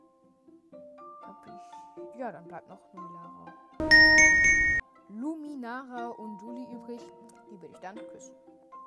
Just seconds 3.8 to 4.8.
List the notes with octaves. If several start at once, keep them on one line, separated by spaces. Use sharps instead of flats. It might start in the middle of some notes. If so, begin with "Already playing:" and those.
Already playing: D#4
A#6
C#7
C#7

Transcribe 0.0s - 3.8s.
hab ich. Ja, dann bleibt noch Luminara.